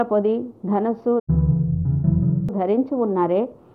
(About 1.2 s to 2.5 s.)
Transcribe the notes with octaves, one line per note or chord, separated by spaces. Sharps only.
D2 D3 E3
C#3
F1
E2 C#3
F1 E3 F#3
C#3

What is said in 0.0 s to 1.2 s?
పొది ధనుస్సు